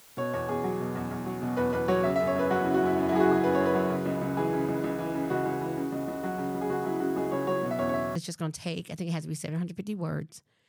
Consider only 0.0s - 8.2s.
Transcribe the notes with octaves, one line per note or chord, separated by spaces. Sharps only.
B2 C#5
E2 C#5
E2 G#4
F#3
B2
E2
E2
F#3
B2
E2 B4
E2 B4
F#3 C#5
C#3 E5
E5
F#2
C#5
F#2 B4
F#3 F#4
E4
C#3
F#4
F#2 E4
F#2
E4
F#3 G#4
F#4
C#3 G#4
F#2 B4
F#2 C#5
B4
F#3
C#3
C#2
C#2
E3 G#4
C#3
C#2
C#2
E3
C#3
C#2 F#4
C#2
E3
C#3
C#2
C#2
F#3 F#4
C#3
C#2
G#4
C#2 F#4
F#3 E4
C#3 F#4
C#2 G#4
C#2 C#5
F#3 C#5
B2
E5
E2 C#5
C#5
E5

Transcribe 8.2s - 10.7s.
it's just going to take. I think it has to be 750 words,